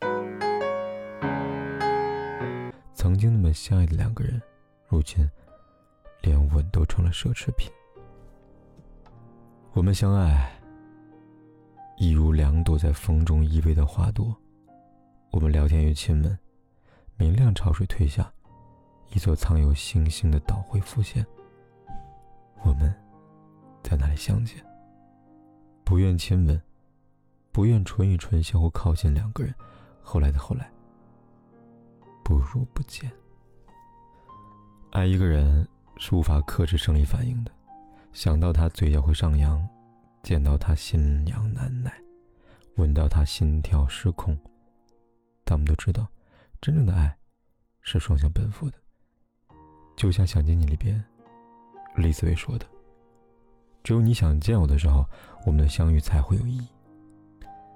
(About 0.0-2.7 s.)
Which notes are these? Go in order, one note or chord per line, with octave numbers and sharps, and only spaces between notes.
G#2 F#3 B4
G#4
C#5
E2 C#3 G#3
G#4
B2 F#3